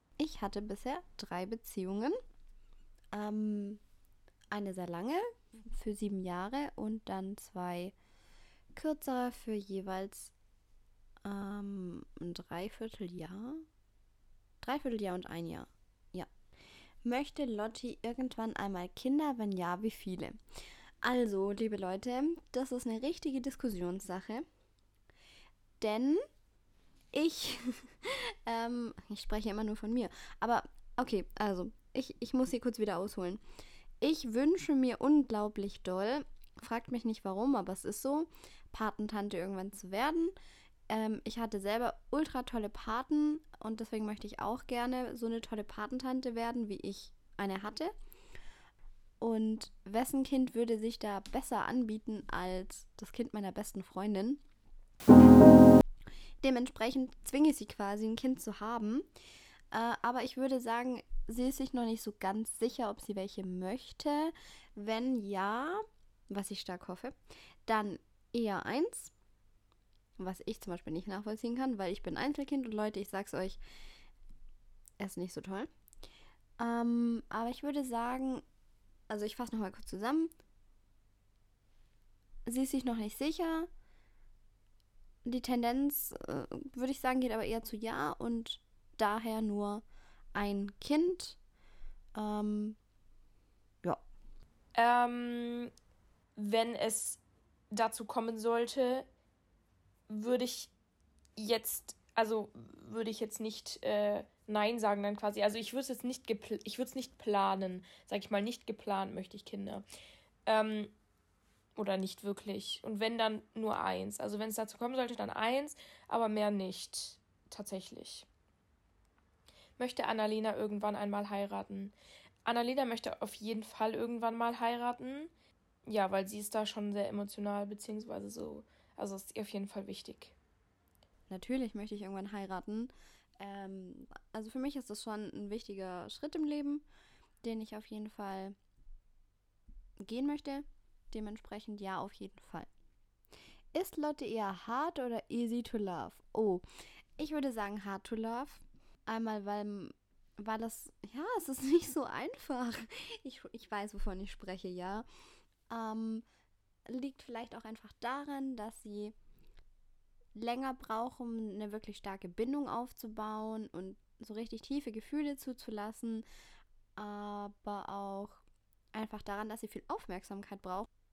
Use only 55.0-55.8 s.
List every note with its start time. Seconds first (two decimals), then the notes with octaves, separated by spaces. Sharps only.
55.08 E2 B2 G#3 C4 D#4
55.40 E2 B2 G#3 C4 D#4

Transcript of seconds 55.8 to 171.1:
Dementsprechend zwinge ich sie quasi, ein Kind zu haben. Äh, aber ich würde sagen, sie ist sich noch nicht so ganz sicher, ob sie welche möchte. Wenn ja, was ich stark hoffe, dann eher eins. Was ich zum Beispiel nicht nachvollziehen kann, weil ich bin Einzelkind und Leute, ich sag's euch, er ist nicht so toll. Ähm, aber ich würde sagen, also ich fasse nochmal kurz zusammen. Sie ist sich noch nicht sicher. Die Tendenz, äh, würde ich sagen, geht aber eher zu Ja und daher nur ein Kind. Ähm, ja. Ähm, wenn es dazu kommen sollte, würde ich jetzt, also würde ich jetzt nicht äh, Nein sagen dann quasi. Also ich würde es jetzt nicht ich würde es nicht planen, sag ich mal, nicht geplant möchte ich Kinder. Ähm, oder nicht wirklich. Und wenn dann nur eins. Also wenn es dazu kommen sollte, dann eins, aber mehr nicht. Tatsächlich. Möchte Annalena irgendwann einmal heiraten? Annalena möchte auf jeden Fall irgendwann mal heiraten. Ja, weil sie ist da schon sehr emotional, beziehungsweise so. Also ist ihr auf jeden Fall wichtig. Natürlich möchte ich irgendwann heiraten. Ähm, also für mich ist das schon ein wichtiger Schritt im Leben, den ich auf jeden Fall gehen möchte. Dementsprechend ja, auf jeden Fall. Ist Lotte eher hard oder easy to love? Oh, ich würde sagen hard to love. Einmal, weil, weil das, ja, es ist nicht so einfach. Ich, ich weiß, wovon ich spreche, ja. Ähm, liegt vielleicht auch einfach daran, dass sie länger brauchen, um eine wirklich starke Bindung aufzubauen und so richtig tiefe Gefühle zuzulassen, aber auch einfach daran, dass sie viel Aufmerksamkeit braucht.